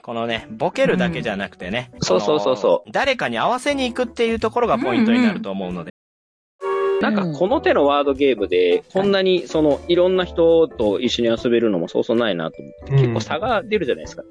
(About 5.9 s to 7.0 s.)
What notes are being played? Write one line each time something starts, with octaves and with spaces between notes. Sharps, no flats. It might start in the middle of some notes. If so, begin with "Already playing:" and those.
G4 A#4 C#5